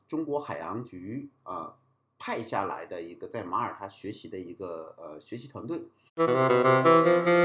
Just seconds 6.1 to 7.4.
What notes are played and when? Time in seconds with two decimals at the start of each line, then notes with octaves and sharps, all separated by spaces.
6.19 E3
6.27 B2
6.34 C3
6.49 B2
6.64 C3
6.85 E3
7.05 F3
7.26 F3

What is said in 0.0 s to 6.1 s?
中国海洋局啊派下来的一个在马耳他学习的一个呃学习团队，